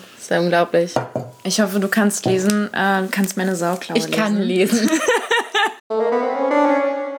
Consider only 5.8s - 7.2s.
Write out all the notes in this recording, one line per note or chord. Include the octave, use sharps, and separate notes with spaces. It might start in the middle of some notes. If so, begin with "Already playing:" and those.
A3
A#3
B3
C4
C#4
D4
C#4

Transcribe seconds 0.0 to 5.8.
Das ist ja unglaublich. Ich hoffe, du kannst lesen, äh, kannst meine Sauklaue lesen. Ich kann lesen.